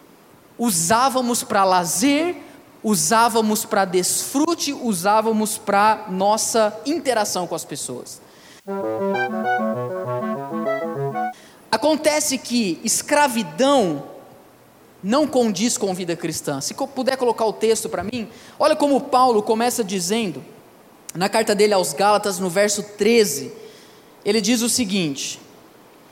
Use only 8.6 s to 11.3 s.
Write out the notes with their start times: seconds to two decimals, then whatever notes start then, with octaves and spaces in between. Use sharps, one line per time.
8.68 G3
8.83 A2
8.99 G3
9.14 B2 G5
9.29 F#3 A3
9.44 B2 F#5
9.59 F#3 A3
9.74 B2
9.89 F#3 A3
10.05 B2
10.20 F#3 A3
10.35 C#3
10.51 E3 A3
10.65 C#3 E5
10.81 E3 A3
10.96 C#3
11.11 E3 A3 F#5